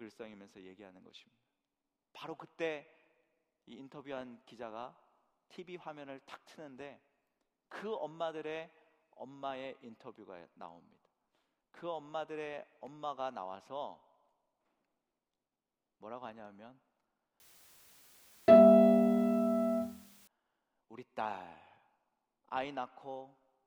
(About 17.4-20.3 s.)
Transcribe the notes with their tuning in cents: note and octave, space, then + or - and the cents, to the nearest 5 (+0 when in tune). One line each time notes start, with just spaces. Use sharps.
G3 +30 A#3 +40 E5 +0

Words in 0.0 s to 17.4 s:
글썽이면서 얘기하는 것입니다. 바로 그때 이 인터뷰한 기자가 TV 화면을 탁 트는데 그 엄마들의 엄마의 인터뷰가 나옵니다. 그 엄마들의 엄마가 나와서 뭐라고 하냐면